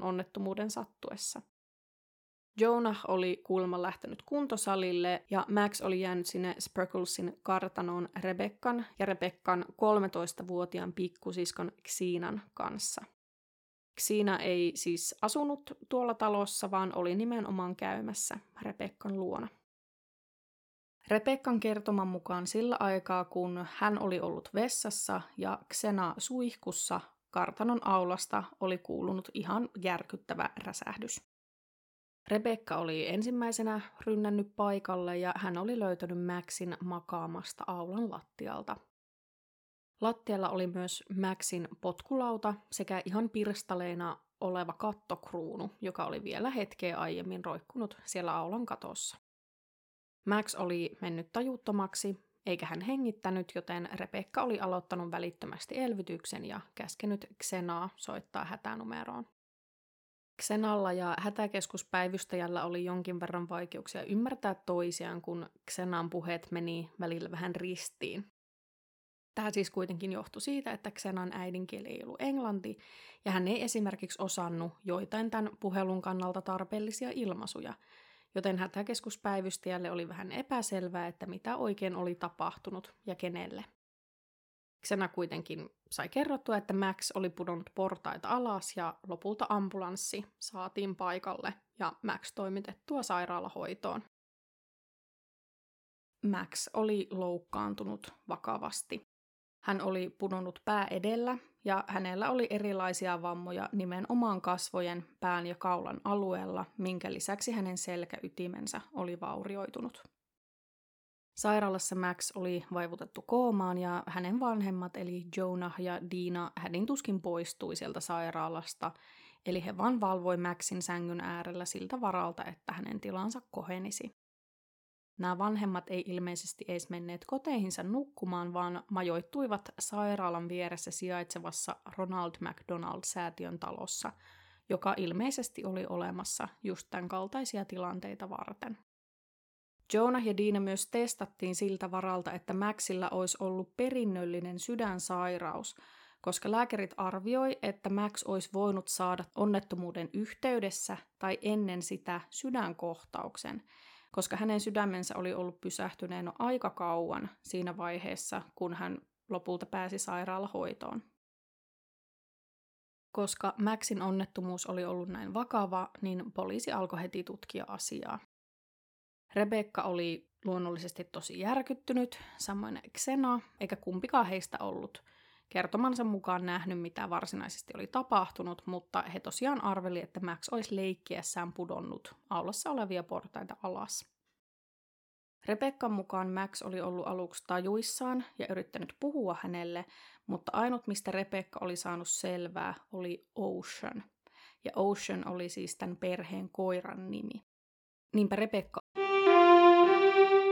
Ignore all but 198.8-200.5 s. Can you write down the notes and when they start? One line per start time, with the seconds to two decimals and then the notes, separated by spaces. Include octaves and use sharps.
198.98 G4
199.27 F4
199.86 G4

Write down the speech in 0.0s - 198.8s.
onnettomuuden sattuessa. Jonah oli kuulemma lähtenyt kuntosalille ja Max oli jäänyt sinne Sparklesin kartanoon Rebekkan ja Rebekkan 13-vuotiaan pikkusiskon Xiinan kanssa. Xiina ei siis asunut tuolla talossa, vaan oli nimenomaan käymässä Rebekkan luona. Rebekkan kertoman mukaan sillä aikaa, kun hän oli ollut vessassa ja Xena suihkussa, kartanon aulasta oli kuulunut ihan järkyttävä räsähdys. Rebekka oli ensimmäisenä rynnännyt paikalle ja hän oli löytänyt Maxin makaamasta aulan lattialta. Lattialla oli myös Maxin potkulauta sekä ihan pirstaleena oleva kattokruunu, joka oli vielä hetkeä aiemmin roikkunut siellä aulan katossa. Max oli mennyt tajuttomaksi, eikä hän hengittänyt, joten Rebekka oli aloittanut välittömästi elvytyksen ja käskenyt Xenaa soittaa hätänumeroon. Xenalla ja hätäkeskuspäivystäjällä oli jonkin verran vaikeuksia ymmärtää toisiaan, kun Xenan puheet meni välillä vähän ristiin. Tämä siis kuitenkin johtui siitä, että Xenan äidinkieli ei ollut englanti, ja hän ei esimerkiksi osannut joitain tämän puhelun kannalta tarpeellisia ilmaisuja, joten hätäkeskuspäivystäjälle oli vähän epäselvää, että mitä oikein oli tapahtunut ja kenelle. Xena kuitenkin sai kerrottua, että Max oli pudonnut portaita alas ja lopulta ambulanssi saatiin paikalle ja Max toimitettua sairaalahoitoon. Max oli loukkaantunut vakavasti. Hän oli pudonnut pää edellä ja hänellä oli erilaisia vammoja nimenomaan kasvojen, pään ja kaulan alueella, minkä lisäksi hänen selkäytimensä oli vaurioitunut. Sairaalassa Max oli vaivutettu koomaan ja hänen vanhemmat eli Jonah ja Dina hädin tuskin poistui sieltä sairaalasta, eli he vaan valvoi Maxin sängyn äärellä siltä varalta, että hänen tilansa kohenisi. Nämä vanhemmat ei ilmeisesti edes menneet koteihinsa nukkumaan, vaan majoittuivat sairaalan vieressä sijaitsevassa Ronald McDonald-säätiön talossa, joka ilmeisesti oli olemassa just tämän kaltaisia tilanteita varten. Jonah ja Dina myös testattiin siltä varalta, että Maxilla olisi ollut perinnöllinen sydänsairaus, koska lääkärit arvioi, että Max olisi voinut saada onnettomuuden yhteydessä tai ennen sitä sydänkohtauksen, koska hänen sydämensä oli ollut pysähtyneen aika kauan siinä vaiheessa, kun hän lopulta pääsi sairaalahoitoon. Koska Maxin onnettomuus oli ollut näin vakava, niin poliisi alkoi heti tutkia asiaa. Rebekka oli luonnollisesti tosi järkyttynyt, samoin Xena, eikä kumpikaan heistä ollut kertomansa mukaan nähnyt, mitä varsinaisesti oli tapahtunut, mutta he tosiaan arveli, että Max olisi leikkiessään pudonnut aulassa olevia portaita alas. Rebekkan mukaan Max oli ollut aluksi tajuissaan ja yrittänyt puhua hänelle, mutta ainut mistä Rebekka oli saanut selvää oli Ocean. Ja Ocean oli siis tämän perheen koiran nimi. Niinpä Rebekka